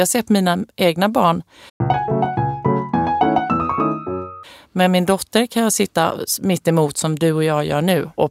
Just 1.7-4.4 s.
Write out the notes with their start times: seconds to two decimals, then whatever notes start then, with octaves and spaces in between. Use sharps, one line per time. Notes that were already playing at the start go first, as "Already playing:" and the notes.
1.80 C#2
1.90 F#5
1.94 G#5
2.08 C#3 F#3 A3 E5
2.22 F#5
2.37 C#2 G#5
2.65 C#3 F#3 A3 B5
2.93 E2 G#5
3.07 G#5
3.21 D#3 A3 C#4 E4 F#5
3.36 F#5
3.50 E2 E6
3.60 D#6
3.69 C#6
3.78 D#3 A3 C#4 E4 D#6
4.07 F#2